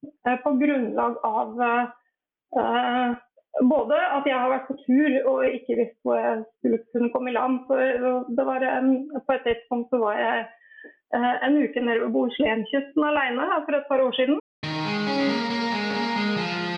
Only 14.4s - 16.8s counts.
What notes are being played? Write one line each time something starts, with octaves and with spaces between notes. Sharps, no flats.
D#3
G#3
C#4
G#3
A#3
A#3
G#3
C#4
A#3
G#3
F3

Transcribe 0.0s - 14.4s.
uh, på grunnlag av eh, både at jeg har vært på tur og ikke visst hvor jeg skulle kunne komme i land. For det var, en, på et tidspunkt så var jeg Eh, en uke nede ved Bohuslenskysten alene for et par år siden.